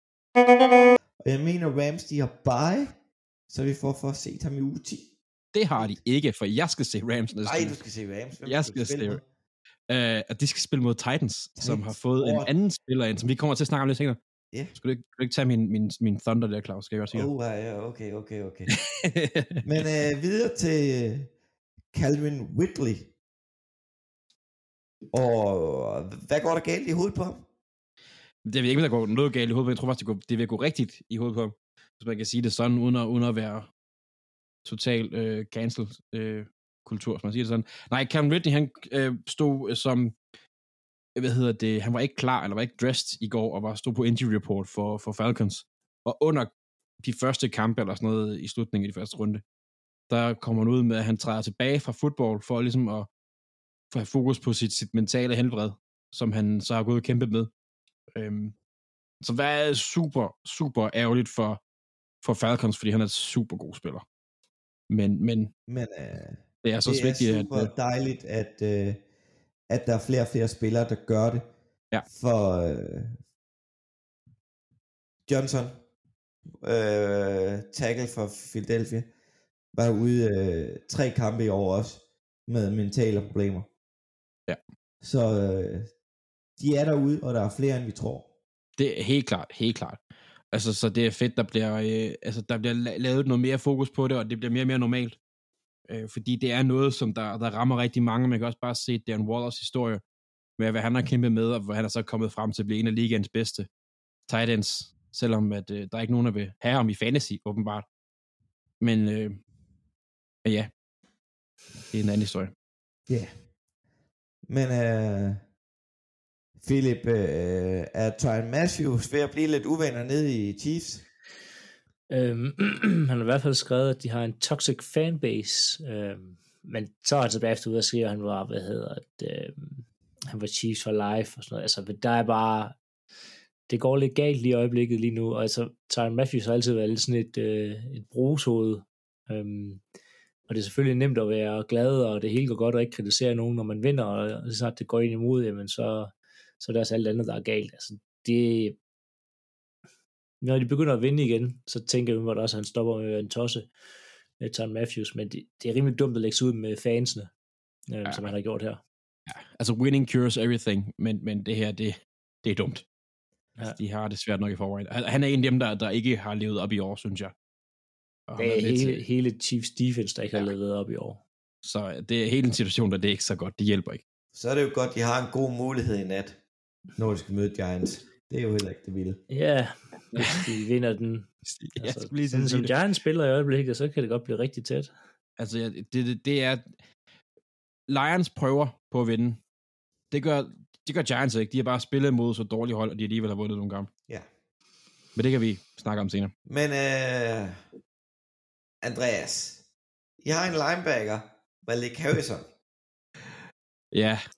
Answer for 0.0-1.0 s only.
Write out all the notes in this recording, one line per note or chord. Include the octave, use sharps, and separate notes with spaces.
B3
B3
C4
B3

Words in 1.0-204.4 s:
Og jeg mener, Rams, de har bye, så vi får for set ham i uge 10. Det har de ikke, for jeg skal se Rams næste Nej, du skal se Rams. Hvem Jeg skal skal se- mod? Øh, og de skal spille mod Titans, Titans. som har fået en Hvor- anden spiller ind, som vi kommer til at snakke om lidt senere. Ja. Skal du ikke, skal du ikke tage min, min, min thunder der, Claus? Skal jeg godt sige Oh, ja, okay, okay, okay. Men øh, videre til Calvin Whitley. Og hvad går der galt i hovedet på ham? det vil ikke, der går noget galt i hovedet, men jeg tror faktisk, det, går, det vil gå rigtigt i hovedet på ham. Hvis man kan sige det sådan, uden at, uden at være total øh, cancel øh, kultur, som man siger det sådan. Nej, Calvin Ridley, han øh, stod øh, som, øh, hvad hedder det, han var ikke klar, eller var ikke dressed i går, og var stod på injury report for, for Falcons. Og under de første kampe, eller sådan noget, i slutningen af de første runde, der kommer han ud med, at han træder tilbage fra fodbold, for ligesom at have fokus på sit, sit mentale helbred, som han så har gået og kæmpet med. Øhm, så hvad er super, super ærgerligt for, for Falcons, fordi han er et super god spiller. Men, men Men øh, det er så det er vigtigt, at... super dejligt, at, øh, at der er flere og flere spillere, der gør det. Ja. For øh, Johnson, øh, tackle for Philadelphia, var ude øh, tre kampe i år også, med mentale problemer. Ja. Så øh, de er derude, og der er flere, end vi tror. Det er helt klart, helt klart. Altså, så det er fedt, der bliver, øh, altså, der bliver la- lavet noget mere fokus på det, og det bliver mere og mere normalt. Øh, fordi det er noget, som der, der rammer rigtig mange. Man kan også bare se Dan Wallers historie, med hvad han har kæmpet med, og hvor han er så kommet frem til at blive en af ligaens bedste tight ends, selvom at, øh, der er ikke nogen, der vil have ham i fantasy, åbenbart. Men, øh, men ja, det er en anden historie. Ja. Yeah. Men øh, Philip, øh, er Tyron Matthews ved at blive lidt uvenner nede i Chiefs? Øhm, han har i hvert fald skrevet, at de har en toxic fanbase, øhm, men så er han så bagefter ud og siger, at han var, hvad hedder det, øhm, han var Chiefs for life og sådan noget. Altså, der er bare, det går lidt galt lige i øjeblikket lige nu, og altså, Tyron Matthews har altid været lidt sådan et, øh, et brugshoved, øhm, og det er selvfølgelig nemt at være glad, og det hele går godt, og ikke kritisere nogen, når man vinder, og lige snart det går ind imod, jamen så, så er der også alt andet, der er galt. Altså, det, når de begynder at vinde igen, så tænker vi at også, han stopper med at være en tosse, med Tom Matthews, men det, det er rimelig dumt at lægge sig ud med fansene, øh, ja. som han har gjort her. Ja, altså winning cures everything, men, men det her, det, det er dumt. Ja. Altså, de har det svært nok i forvejen. Han er en af dem, der, der ikke har levet op i år, synes jeg. Og det er hele, til... hele Chiefs defense, der ikke ja. har levet op i år. Så det er hele en situation, der det er ikke så godt. Det hjælper ikke. Så er det jo godt, de har en god mulighed i nat, når de skal møde Giants. Det er jo heller ikke det vilde. Ja, hvis de vinder den. ja, altså, lige sådan, som Giants spiller i øjeblikket, så kan det godt blive rigtig tæt. Altså, det, det, det er... Lions prøver på at vinde. Det gør, det gør Giants ikke. De har bare spillet mod så dårlige hold, og de alligevel har vundet nogle gange. Ja. Men det kan vi snakke om senere. Men øh, Andreas, jeg har en linebacker, Malik Harrison. Ja,